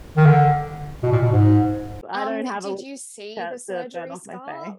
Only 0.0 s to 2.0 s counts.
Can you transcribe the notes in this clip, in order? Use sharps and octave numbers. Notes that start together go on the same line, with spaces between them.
D#3
D3
B2
A#2
B2
G#2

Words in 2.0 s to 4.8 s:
I don't Um, have a Did you see the surgery scar?